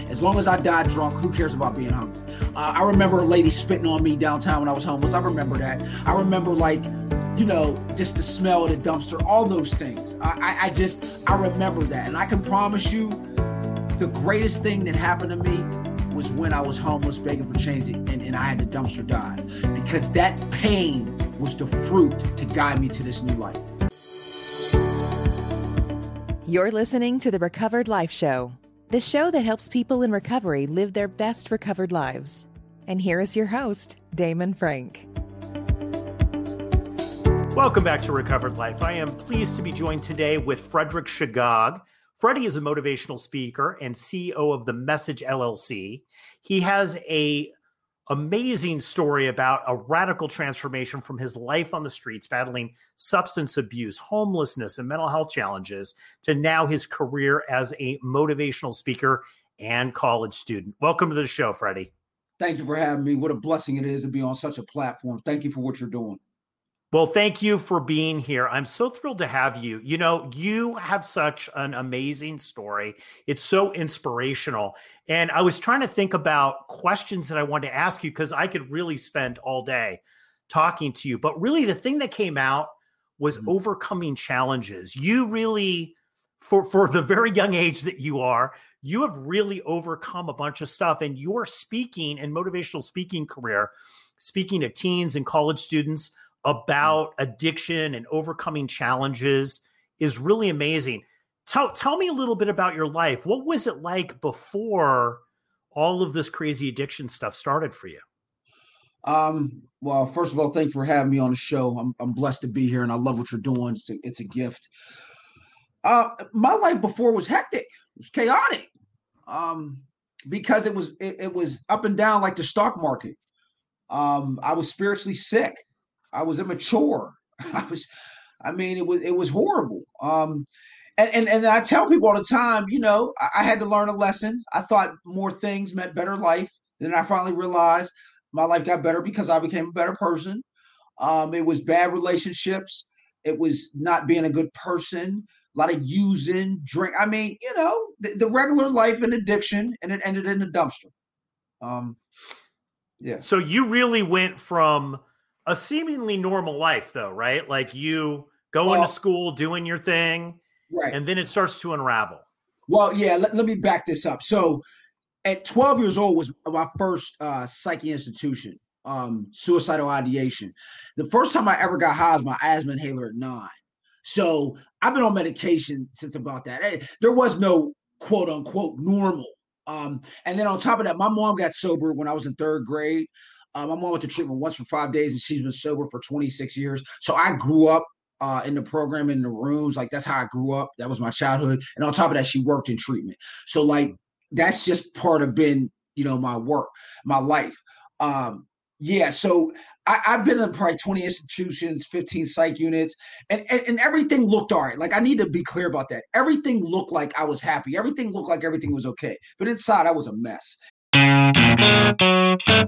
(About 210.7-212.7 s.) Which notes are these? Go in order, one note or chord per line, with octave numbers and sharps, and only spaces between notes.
C#3
E2 A#2
A#2 G#3
F#3
G2 A3